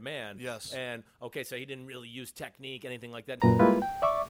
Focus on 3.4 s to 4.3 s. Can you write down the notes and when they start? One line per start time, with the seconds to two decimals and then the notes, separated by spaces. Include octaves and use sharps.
3.42 C2 F#2 A#2 B4 A#5
3.59 G3 G#3 A#3 E4 F4 B4
3.82 G5
4.02 D5 E5 C#6 D6